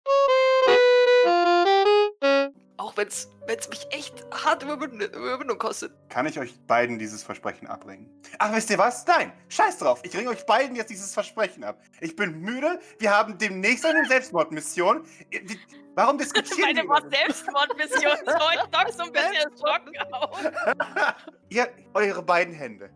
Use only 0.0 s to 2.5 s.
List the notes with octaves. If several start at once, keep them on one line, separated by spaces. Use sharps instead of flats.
C#5
C5
C5
F#4 G#4 B4
B4
F4
F4
G4
G#4
C#4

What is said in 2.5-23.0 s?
Auch wenn es mich echt hart Überwindung, kostet. kann ich euch beiden dieses Versprechen abbringen. Ach, wisst ihr was? Nein, scheiß drauf. Ich ringe euch beiden jetzt dieses Versprechen ab. Ich bin müde. Wir haben demnächst eine Selbstmordmission. Warum diskutieren Meine wir das? Selbstmordmission ist heute doch so ein bisschen erschrocken auf. Ihr, eure beiden Hände.